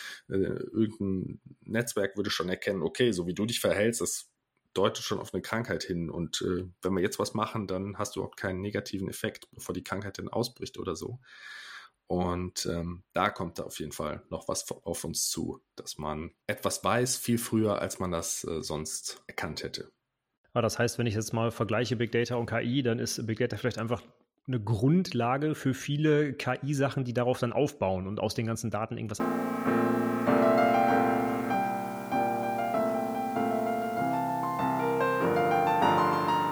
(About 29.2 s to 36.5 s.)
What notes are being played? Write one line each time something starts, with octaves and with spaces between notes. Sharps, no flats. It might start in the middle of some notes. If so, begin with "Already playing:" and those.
Already playing: A#1 A#2 A3 C4
A#1 A#2 A3 C4
C2 A#2 A3 C4 D5
E5
F5
G5
C2 A#2 A3 C4 G5
C2 A#2 G3 G5
C2 A#2 G3 G5
G5
F5
C2 A#2 A3 C4 E5
G5
G5
C2 A#2 A3 C4 F5
E5
F5
F5
C2 C3 E3 F5
A5
A5
C6
C2 C3 E3 A5
A#4
C5
A1 G2 D3 F3 A#4
F5
G5
A5
A1 G2 D3 F3 A#5
C6
C6
A#5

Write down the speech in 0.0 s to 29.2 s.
äh, irgendein Netzwerk würde schon erkennen, okay, so wie du dich verhältst, das deutet schon auf eine Krankheit hin. Und äh, wenn wir jetzt was machen, dann hast du auch keinen negativen Effekt, bevor die Krankheit dann ausbricht oder so. Und ähm, da kommt da auf jeden Fall noch was auf uns zu, dass man etwas weiß viel früher, als man das äh, sonst erkannt hätte. Aber das heißt, wenn ich jetzt mal vergleiche Big Data und KI, dann ist Big Data vielleicht einfach eine Grundlage für viele KI-Sachen, die darauf dann aufbauen und aus den ganzen Daten irgendwas